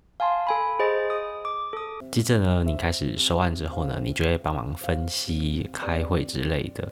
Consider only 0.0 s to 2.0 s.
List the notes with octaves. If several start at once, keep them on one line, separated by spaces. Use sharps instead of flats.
F5 G#5 A5 C6
A4 G#5 B5
G#4 C5 D#5 A6
D#6
D6
A4 D#6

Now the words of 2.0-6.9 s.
接着呢，你开始收案之后呢，你就会帮忙分析、开会之类的。